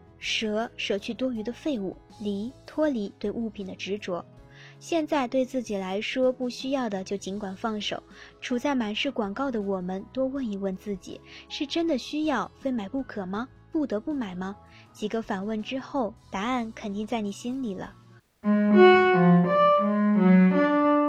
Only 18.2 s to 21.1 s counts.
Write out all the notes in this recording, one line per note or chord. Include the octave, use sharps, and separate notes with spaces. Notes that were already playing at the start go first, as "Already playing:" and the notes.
G#3
F#4
F3
D5
G#3
F#3
D4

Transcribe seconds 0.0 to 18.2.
舍舍去多余的废物，离脱离对物品的执着。现在对自己来说不需要的就尽管放手。处在满是广告的我们，多问一问自己：是真的需要，非买不可吗？不得不买吗？几个反问之后，答案肯定在你心里了。